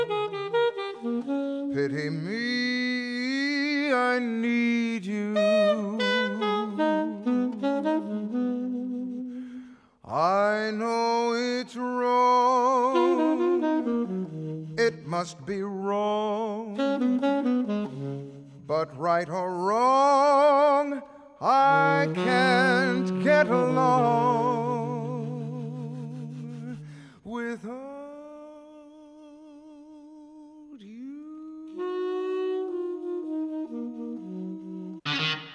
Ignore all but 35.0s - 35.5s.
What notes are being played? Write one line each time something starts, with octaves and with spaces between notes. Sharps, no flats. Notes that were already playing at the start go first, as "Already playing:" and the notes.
D3
C#4
D#3